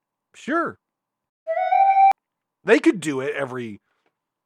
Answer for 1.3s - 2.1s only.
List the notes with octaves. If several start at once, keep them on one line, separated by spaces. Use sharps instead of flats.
E5
F#5
G5
G5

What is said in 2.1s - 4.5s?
They could do it every